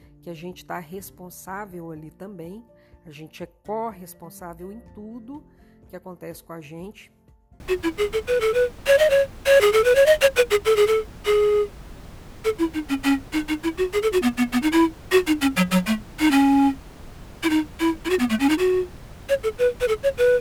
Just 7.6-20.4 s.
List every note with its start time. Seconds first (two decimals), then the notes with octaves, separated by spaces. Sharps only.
7.68 F#4
7.83 E4
7.98 G#4
8.13 A4
8.28 B4
8.41 A4
8.54 B4
8.87 C#5
8.98 D#5
9.10 C#5
9.46 C#5
9.61 G#4
9.73 A4
9.84 B4
9.95 C#5
10.06 D#5
10.21 C#5
10.36 B4
10.51 G#4
10.65 A4
10.76 G#4
10.87 A4
11.26 G#4
12.45 A4
12.59 E4
12.74 D#4
12.89 C#4
13.04 C#4
13.33 D#4
13.48 D#4
13.63 E4
13.78 F#4
13.93 G#4
14.03 A4
14.13 F#4
14.22 B3
14.38 B3
14.53 B3
14.63 D#4
14.72 E4
15.12 F#4
15.27 D#4
15.41 C#4
15.57 F#3
15.71 F#3
15.87 A3
16.20 D#4
16.31 C#4
17.43 E4
17.50 D#4
17.80 E4
18.05 E4
18.10 F#4
18.19 B3
18.30 A3
18.40 C#4
18.49 D#4
18.59 F#4
19.29 C#5
19.43 A4
19.58 B4
19.81 B4
19.88 A4
20.03 C#5
20.18 B4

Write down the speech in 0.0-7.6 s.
que a gente está responsável ali também, a gente é corresponsável em tudo que acontece com a gente.